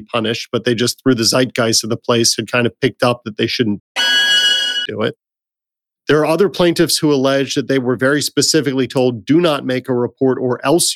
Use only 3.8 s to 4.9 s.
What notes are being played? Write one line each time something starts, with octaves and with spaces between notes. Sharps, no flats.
F#6 G#6